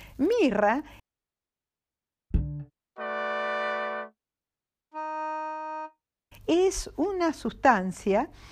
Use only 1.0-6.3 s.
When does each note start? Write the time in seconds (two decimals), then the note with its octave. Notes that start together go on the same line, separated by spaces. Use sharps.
2.34 D3
2.99 A3 F#4 B4 D5
4.94 D#4